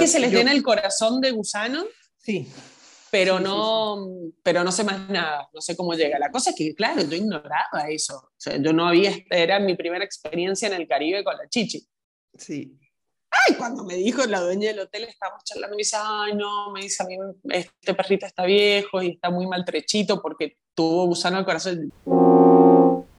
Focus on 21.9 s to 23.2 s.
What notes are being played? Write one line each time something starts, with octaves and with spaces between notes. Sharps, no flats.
F3 C4 C#4 F#4 A#4